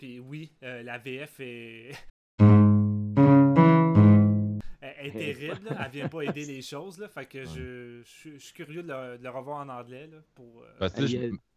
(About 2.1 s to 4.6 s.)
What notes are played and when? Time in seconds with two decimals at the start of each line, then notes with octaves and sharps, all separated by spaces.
2.40 G#2
3.17 C#3
3.56 E3
3.95 G#2